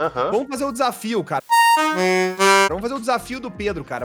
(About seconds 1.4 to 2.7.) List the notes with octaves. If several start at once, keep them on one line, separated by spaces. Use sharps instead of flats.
A#5
D#4
F#3
G3